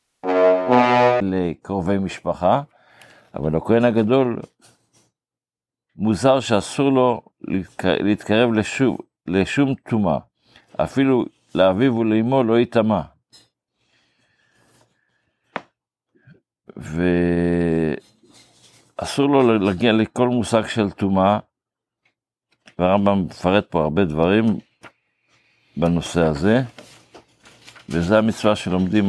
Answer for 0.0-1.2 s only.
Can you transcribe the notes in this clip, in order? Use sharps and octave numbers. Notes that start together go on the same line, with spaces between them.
F#2
B2